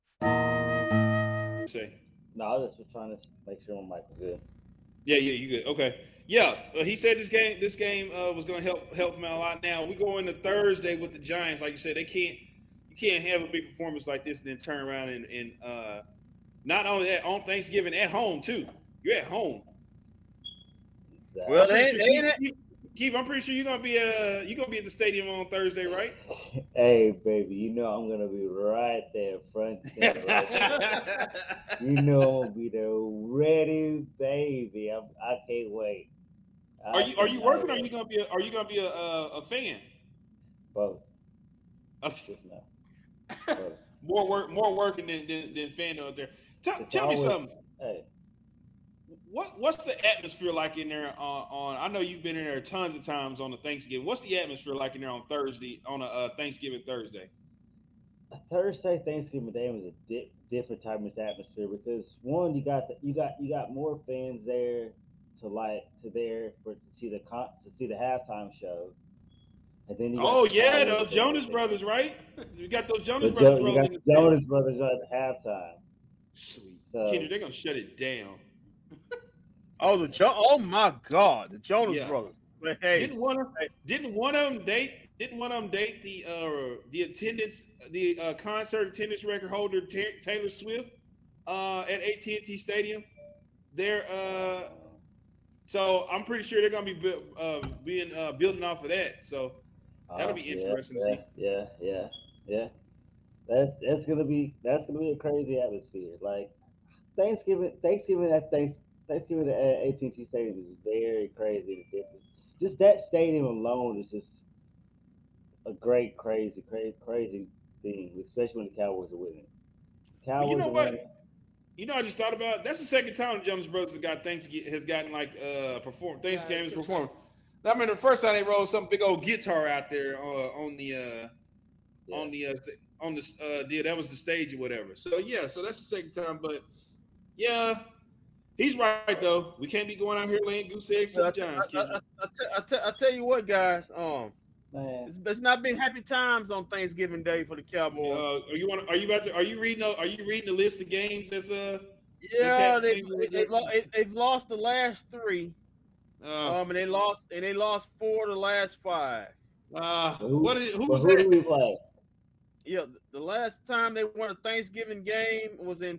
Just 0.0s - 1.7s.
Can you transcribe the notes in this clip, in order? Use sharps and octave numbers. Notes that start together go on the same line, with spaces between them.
E2 A#2 D#5
A2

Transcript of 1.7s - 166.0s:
to say. No, I was just trying to make sure my mic was good. Yeah, yeah, you good. Okay. Yeah, uh, he said this game this game uh, was going to help help him out a lot. Now we go into Thursday with the Giants. Like you said, they can't you can't have a big performance like this and then turn around and, and uh, not only that on Thanksgiving at home too. You're at home. Exactly. Well, I'm they ain't, sure they ain't Keith, Keith, I'm pretty sure you're gonna be at uh, you're gonna be at the stadium on Thursday, right? hey, baby, you know I'm gonna be right there, front and center. right there. you know I'm gonna be there, ready, baby. I'm, I can't wait. I are you are you working? Or are you gonna be a, are you gonna be a a, a fan? Both, Okay. just now. More work more working than than, than fan out there. Tell, tell me always- something. Hey, What what's the atmosphere like in there on, on I know you've been in there tons of times on the Thanksgiving. What's the atmosphere like in there on Thursday on a uh, Thanksgiving Thursday? Thursday Thanksgiving Day was a di- different type of atmosphere because one, you got the, you got you got more fans there to like to there for to see the con- to see the halftime show, and then Oh yeah, those. Jonas Brothers, right? We got those Jonas Jo- Brothers you rolling got in the the Jonas Brothers at halftime. Sweet. So Kendrick, they're gonna shut it down. Oh, the jo- oh my God, the Jonas Yeah. Brothers. But hey, Didn't one of didn't one of them date didn't one of them date the uh the attendance the uh, concert attendance record holder Ta- Taylor Swift? uh, at AT&T Stadium. They're uh, so I'm pretty sure they're gonna be bu- uh, being uh, building off of that. So that'll be Oh, yeah, interesting to yeah, see. Yeah, yeah, yeah. That's that's gonna be that's gonna be a crazy atmosphere. Like Thanksgiving, Thanksgiving at Thanks, Thanksgiving at AT&T Stadium is very crazy different. Just that stadium alone is just a great, crazy, crazy, crazy thing, especially when the Cowboys are winning. Cowboys you know what? winning. You know, I just thought about that's the second time the Jonas Brothers has got Thanksgiving has gotten like uh perform Thanksgiving it's perform. I remember the first time they rolled some big old guitar out there uh, on the uh Yeah. on the uh, on the uh deal. That was the stage or whatever. So yeah, so that's the second time. But yeah, he's right though. We can't be going out here laying goose eggs to I, the I, Giants. I, I, I, tell- I, I tell you what, guys. Um, Man, it's, it's not been happy times on Thanksgiving Day for the Cowboys. Uh, are you want? Are you about to? Are you reading? the- Are you reading the list of games? That's uh. yeah, they, they, they, lo- they, they've lost the last three. Uh, Um, and they lost and they lost four of the last five. uh, Who- what? Is, who was who that? we play? Yeah, the last time they won a Thanksgiving game was in